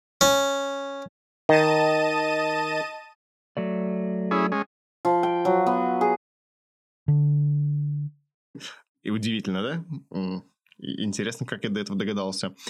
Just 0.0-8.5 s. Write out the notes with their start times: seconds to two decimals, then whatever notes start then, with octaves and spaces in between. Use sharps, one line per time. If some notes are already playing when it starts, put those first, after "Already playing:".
0.21 C#4
1.49 D#3 D#5 A5 D#7
3.57 F#3 A3 D5
4.31 C#4 E4 G#4
4.52 G#3 C#4
5.05 F3
5.23 G5
5.45 F#3
5.66 B3
6.01 G#4
7.08 D3